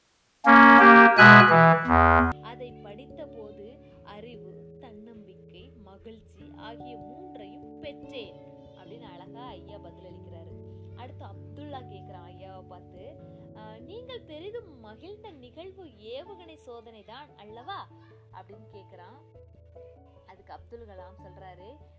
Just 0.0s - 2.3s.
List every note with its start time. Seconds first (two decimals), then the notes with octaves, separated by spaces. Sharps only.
0.46 A#3 C#4
0.79 A#3 G4
1.18 B2 G#3 E5 G#5 F#6
1.50 E3
1.87 E2